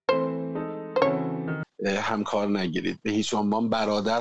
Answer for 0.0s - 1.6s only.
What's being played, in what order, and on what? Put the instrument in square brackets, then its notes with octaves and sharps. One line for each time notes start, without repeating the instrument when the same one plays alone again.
[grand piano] E3 A3 C4 [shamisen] C5
[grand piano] G#3 D#4 A4
[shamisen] C5
[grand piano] C#3 E3 C4 F#4 A4 [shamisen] C#5
[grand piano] D#3